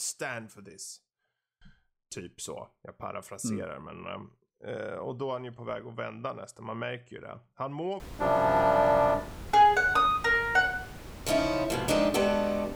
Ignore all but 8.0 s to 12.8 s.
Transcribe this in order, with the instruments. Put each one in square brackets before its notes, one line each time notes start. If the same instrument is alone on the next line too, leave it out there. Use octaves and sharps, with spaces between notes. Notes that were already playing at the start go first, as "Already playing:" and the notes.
[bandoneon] F#2 C3 F3 G3 D4
[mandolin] G#4
F#5
D#6
A#4
F#5
[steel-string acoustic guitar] C#3 F3 C#4 D#4 E4
G#2 B2 F3
F3 G#3 A3 C4 D4 D#4
G#3 B3 D4 F#4 G4 A4